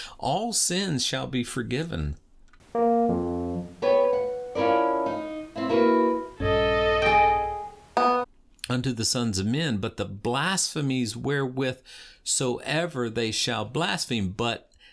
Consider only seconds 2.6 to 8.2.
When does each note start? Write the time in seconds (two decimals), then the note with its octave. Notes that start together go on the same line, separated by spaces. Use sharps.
2.75 A#3
3.09 F2
3.82 B3 G4 B4 C#5
4.13 F#5
4.55 F3 C#4 E4 A#4 D5
5.06 D#4
5.56 C4 E4
5.69 A#3 E4 F#4 A#4 B4
6.40 A#1 G2 C#4 A4 D#5
7.02 G#4 G5
7.97 B3